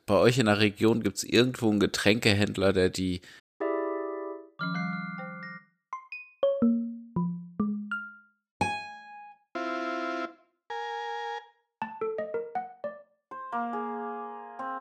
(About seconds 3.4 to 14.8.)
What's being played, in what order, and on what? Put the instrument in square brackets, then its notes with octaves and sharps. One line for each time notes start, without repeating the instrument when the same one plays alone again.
[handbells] E4 G4 G#4 D5 E5
[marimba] D#3 F3 C#4 [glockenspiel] D6 F6
[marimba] F3 G3 [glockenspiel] F#6 C7
[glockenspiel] F6
[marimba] C5 G5
[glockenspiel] A#6
[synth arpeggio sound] C6
D#7
C#5
A#3
F3
G#3
F6
[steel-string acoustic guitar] G#5
[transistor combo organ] C4 E4 F4
A#4 G#5
[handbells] A5
A4
D#5
A#4
F#5
D5
[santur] C5
A#3
G#4
C4